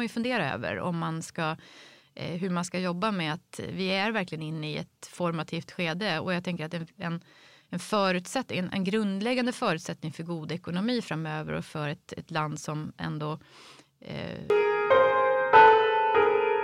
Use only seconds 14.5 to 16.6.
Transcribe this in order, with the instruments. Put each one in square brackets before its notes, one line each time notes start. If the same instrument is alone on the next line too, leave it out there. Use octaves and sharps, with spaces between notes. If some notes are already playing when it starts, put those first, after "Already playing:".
Already playing: [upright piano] G#4 A#4
A#4 C5
A4 B4
G#4 A#4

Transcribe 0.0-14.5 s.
ju fundera över om man ska eh, hur man ska jobba med att vi är verkligen inne i ett formativt skede och jag tänker att en, en en, förutsättning, en, en grundläggande förutsättning för god ekonomi framöver och för ett, ett land som ändå Eh,